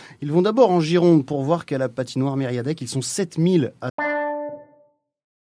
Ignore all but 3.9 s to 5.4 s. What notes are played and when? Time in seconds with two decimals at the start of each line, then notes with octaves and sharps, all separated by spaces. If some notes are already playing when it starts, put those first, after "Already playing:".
3.98 D4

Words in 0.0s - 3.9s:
Ils vont d'abord en Gironde pour voir qu'à la patinoire Myriadec, ils sont 7000 à